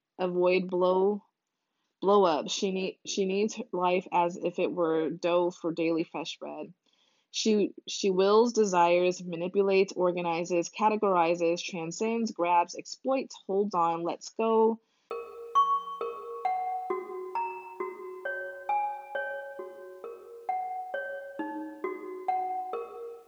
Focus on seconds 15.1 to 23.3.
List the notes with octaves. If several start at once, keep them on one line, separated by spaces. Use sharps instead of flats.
A#4
C#6
A#4
F#5
F#4
A#5
F#4
C#5
G#5
C#5
F#4
A#4
F#5
C#5
D#4
F#4
F#5
A#4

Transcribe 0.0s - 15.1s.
avoid blow blow up. She need she needs life as if it were dough for daily fresh bread. She she wills, desires, manipulates, organizes, categorizes, transcends, grabs, exploits, holds on, lets go,